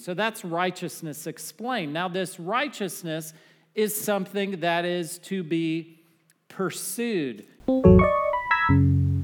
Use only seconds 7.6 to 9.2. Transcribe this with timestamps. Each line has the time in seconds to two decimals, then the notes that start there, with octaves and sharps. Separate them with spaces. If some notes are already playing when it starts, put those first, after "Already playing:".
7.68 C4
7.84 G#1 E2 F#3 A4 C#5
7.99 D5 D#5 C#6
8.33 B5
8.51 A#5 B5 E6 G#6 B6
8.69 F#2 C#3